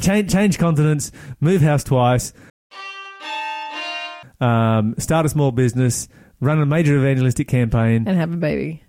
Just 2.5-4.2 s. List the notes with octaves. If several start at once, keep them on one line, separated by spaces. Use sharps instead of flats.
G4
D#4 A5
D#4 F4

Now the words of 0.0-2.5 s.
change, change continents, move house twice,